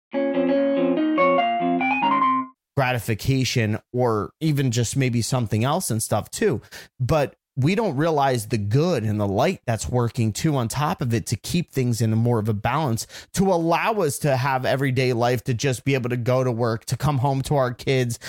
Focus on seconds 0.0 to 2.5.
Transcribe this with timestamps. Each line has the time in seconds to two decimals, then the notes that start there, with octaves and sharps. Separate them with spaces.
0.13 A#2 C#4
0.34 F3 C4 C#4
0.49 C#4
0.56 A#2
0.77 F3 C4
0.97 A#2 D#4
1.17 F3 C4 C#5
1.38 A#2 F5
1.60 F3 C4
1.80 C3 G5
1.91 G#5
2.01 D#3 G#3 C#4 A#5
2.11 C6
2.22 C3 C6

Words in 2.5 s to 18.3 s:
gratification or even just maybe something else and stuff too. But we don't realize the good and the light that's working too on top of it to keep things in more of a balance to allow us to have everyday life to just be able to go to work to come home to our kids